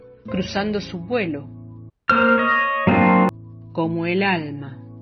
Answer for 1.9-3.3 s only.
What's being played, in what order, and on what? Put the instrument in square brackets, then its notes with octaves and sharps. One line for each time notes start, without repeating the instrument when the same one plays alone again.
[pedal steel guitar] A#3 C5 F6
C#5 D#5
F#3 A#3 C4 D4 F4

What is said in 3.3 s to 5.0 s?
como el alma